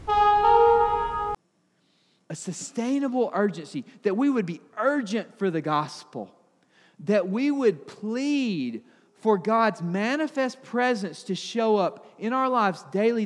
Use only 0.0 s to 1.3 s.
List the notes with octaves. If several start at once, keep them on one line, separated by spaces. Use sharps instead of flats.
G#4
A#4
G#4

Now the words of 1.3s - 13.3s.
A sustainable urgency, that we would be urgent for the gospel, that we would plead for God's manifest presence to show up in our lives daily,